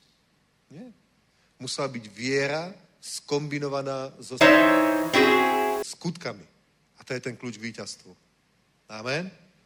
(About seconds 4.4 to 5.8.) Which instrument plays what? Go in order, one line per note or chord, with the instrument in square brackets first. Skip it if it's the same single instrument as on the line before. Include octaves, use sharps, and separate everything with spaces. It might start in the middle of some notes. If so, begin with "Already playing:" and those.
[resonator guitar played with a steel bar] E3 D#4 C5 C#5 E5
C4 E4 F#4 G#4